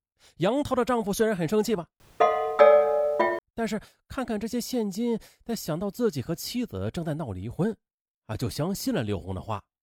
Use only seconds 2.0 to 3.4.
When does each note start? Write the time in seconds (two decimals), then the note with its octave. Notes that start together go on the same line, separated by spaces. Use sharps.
2.20 A4 D#5 F5 F#5 C6
2.59 A4 C#5 D5 F#5 G#5 E6
3.20 F4 E5 G5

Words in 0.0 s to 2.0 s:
杨桃的丈夫虽然很生气吧。